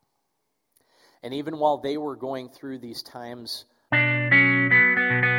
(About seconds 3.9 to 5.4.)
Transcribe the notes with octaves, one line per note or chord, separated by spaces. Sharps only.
B2 D4
F#3 C#4
F#3 B3
B3
B2
B3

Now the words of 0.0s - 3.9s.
And even while they were going through these times